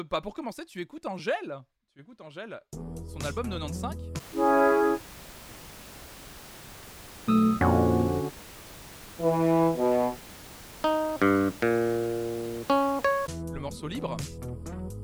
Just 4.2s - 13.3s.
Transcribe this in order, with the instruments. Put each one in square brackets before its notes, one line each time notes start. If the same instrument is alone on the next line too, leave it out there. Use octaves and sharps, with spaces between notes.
[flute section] C#4 E4 G#4
[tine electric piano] B1 D#6 E6 [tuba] A3
[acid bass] F2 [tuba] A#2 [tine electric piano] D3 C#4 F#4
[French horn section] E3
B2
[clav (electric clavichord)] D#4
G2
A#2
C#4
C#5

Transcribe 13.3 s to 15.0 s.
le morceau libre.